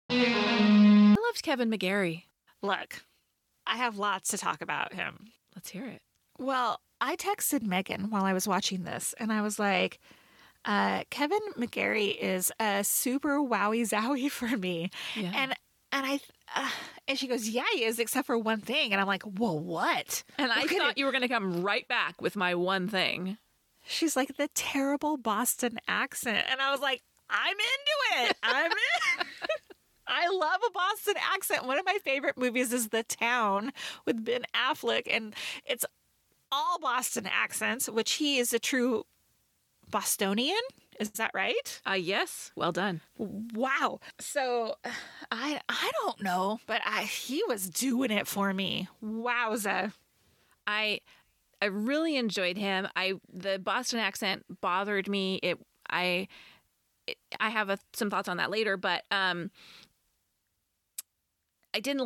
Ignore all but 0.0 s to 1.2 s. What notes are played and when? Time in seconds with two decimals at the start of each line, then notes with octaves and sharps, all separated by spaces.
0.11 B3
0.23 A#3
0.35 G#3
0.47 A#3
0.58 G#3